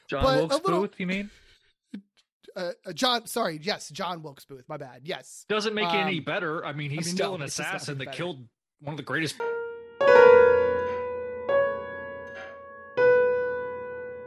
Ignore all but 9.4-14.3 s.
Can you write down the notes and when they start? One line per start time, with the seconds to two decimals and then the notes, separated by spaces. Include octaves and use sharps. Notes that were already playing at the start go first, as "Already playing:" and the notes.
Already playing: A#4
10.01 C#5
10.07 B4
10.15 A#4
10.22 B4
11.49 C#5
12.97 B4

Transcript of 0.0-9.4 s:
John Wilkes little- Booth, you mean? Uh, uh, John, sorry, yes, John Wilkes Booth. My bad. Yes, Doesn't make it any Um, better. I mean, he's I mean, still no, an it's assassin that better. killed one of the greatest